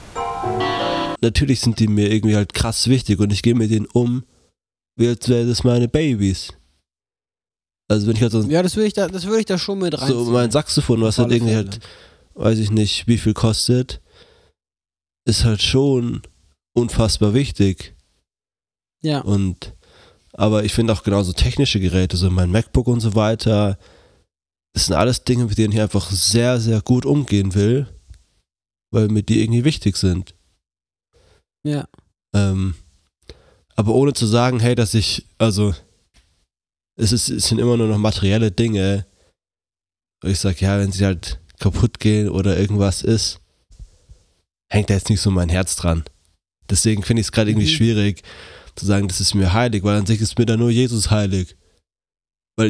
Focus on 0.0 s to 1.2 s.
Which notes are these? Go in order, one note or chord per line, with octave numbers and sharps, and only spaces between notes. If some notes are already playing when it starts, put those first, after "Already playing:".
A#4 F5 G5 G#5 C6 E6
A2 E4 F#4
B2 D4 F5 G#5 A#5
E3 C4 E4 C5 D5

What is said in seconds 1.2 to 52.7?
natürlich sind die mir irgendwie halt krass wichtig und ich gehe mit denen um, wie als wären das meine Babys. Also wenn ich halt so, Ja, das würde ich, da, das würde ich da schon mit rein. so mein Saxophon, was halt irgendwie Fälle. halt, weiß ich nicht, wie viel kostet, ist halt schon unfassbar wichtig. Ja, Und aber ich finde auch genauso technische Geräte, so mein MacBook und so weiter, das sind alles Dinge, mit denen ich einfach sehr, sehr gut umgehen will, weil mir die irgendwie wichtig sind. Ja. Ähm, aber ohne zu sagen, hey, dass ich, also, es, ist, es sind immer nur noch materielle Dinge. Und ich sage, ja, wenn sie halt kaputt gehen oder irgendwas ist, hängt da jetzt nicht so mein Herz dran. Deswegen finde ich es gerade irgendwie Mhm. schwierig zu sagen, das ist mir heilig, weil an sich ist mir da nur Jesus heilig. Weil